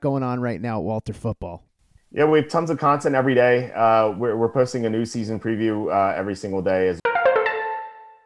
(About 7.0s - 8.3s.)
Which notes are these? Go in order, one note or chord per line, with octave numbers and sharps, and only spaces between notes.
A#4
F5
C5
A4
A5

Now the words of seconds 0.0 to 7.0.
going on right now at Walter Football. Yeah, we have tons of content every day. Uh, we're, we're posting a new season preview uh, every single day as